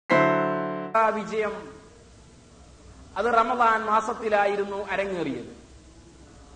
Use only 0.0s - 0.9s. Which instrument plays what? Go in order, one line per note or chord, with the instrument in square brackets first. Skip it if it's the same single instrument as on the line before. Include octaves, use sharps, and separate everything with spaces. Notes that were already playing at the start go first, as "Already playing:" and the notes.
[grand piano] D3 F#3 E4 C5 B6 C7